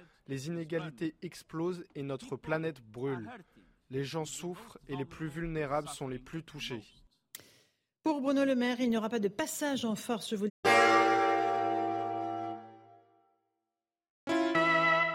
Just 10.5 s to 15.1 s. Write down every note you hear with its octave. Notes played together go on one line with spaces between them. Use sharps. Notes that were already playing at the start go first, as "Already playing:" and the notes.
A2 A#3 G4
C#4 E4 F4
E3 E5 B5